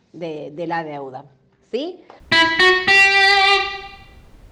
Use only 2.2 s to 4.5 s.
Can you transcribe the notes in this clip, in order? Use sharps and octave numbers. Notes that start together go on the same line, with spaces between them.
E4
F#4
G4